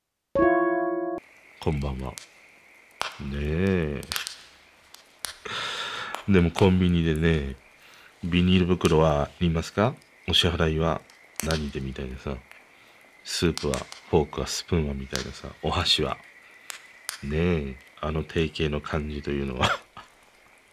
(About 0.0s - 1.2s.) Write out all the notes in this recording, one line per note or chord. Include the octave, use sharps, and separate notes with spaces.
E4 F4 C#5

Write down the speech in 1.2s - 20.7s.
こんばんは。ねえ。でもコンビニでね、ビニール袋はいりますか？お支払いは何でみたいなさ。スープはフォークはスプーンはみたいなさ。お箸は。ねえ、あの定型の感じというのは。